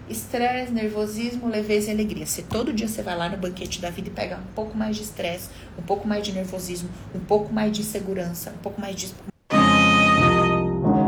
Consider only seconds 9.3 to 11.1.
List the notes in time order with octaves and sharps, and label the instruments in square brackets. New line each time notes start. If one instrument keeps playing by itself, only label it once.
[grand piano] F2 C#3 G#3 C4 [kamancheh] D#5
[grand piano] C2 C3 F3
D#2 C#3 G#3 D#4 F#4